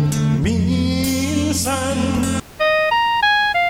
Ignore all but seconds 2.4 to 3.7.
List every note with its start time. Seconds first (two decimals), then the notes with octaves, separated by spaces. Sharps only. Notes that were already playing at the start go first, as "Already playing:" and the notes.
2.60 D#5
2.91 A#5
3.23 G#5
3.54 F5